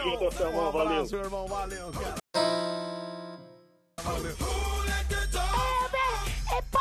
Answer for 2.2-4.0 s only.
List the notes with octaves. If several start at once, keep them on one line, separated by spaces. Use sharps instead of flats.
F3 D#4 E4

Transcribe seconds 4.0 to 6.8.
Valeu.